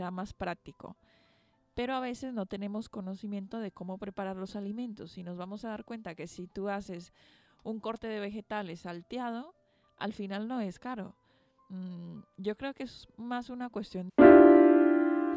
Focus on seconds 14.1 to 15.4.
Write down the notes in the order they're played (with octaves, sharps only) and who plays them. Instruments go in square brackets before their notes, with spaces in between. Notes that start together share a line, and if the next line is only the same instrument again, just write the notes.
[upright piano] D4 E4 F4 G4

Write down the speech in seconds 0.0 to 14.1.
sea más práctico. Pero a veces no tenemos conocimiento de cómo preparar los alimentos y nos vamos a dar cuenta que si tú haces un corte de vegetales salteado, al final no es caro. Mm, yo creo que es más una cuestión